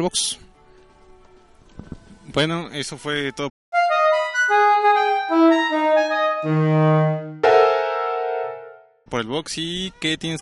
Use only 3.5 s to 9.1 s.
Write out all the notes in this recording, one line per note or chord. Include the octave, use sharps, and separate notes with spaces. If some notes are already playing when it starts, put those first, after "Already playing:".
F5
D#5
B5
F#6
G#4
G#4
G5
E4
A#5
D#4
G#5
D#5
D#3
A4 A#4 C5 E5 F#5 G#5